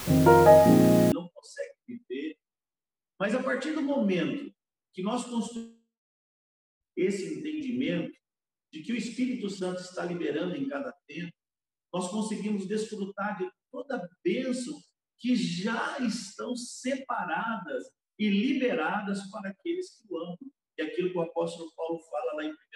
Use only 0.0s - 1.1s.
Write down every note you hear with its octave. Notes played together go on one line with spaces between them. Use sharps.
F2 D#3 C4
F4 A#4
D#5 G#5
A#2 F3 G#3 C4 D#4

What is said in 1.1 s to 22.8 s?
não consegue viver. Mas a partir do momento que nós construímos esse entendimento de que o Espírito Santo está liberando em cada tempo, nós conseguimos desfrutar de toda a bênção que já estão separadas e liberadas para aqueles que o amam. É aquilo que o apóstolo Paulo fala lá em 1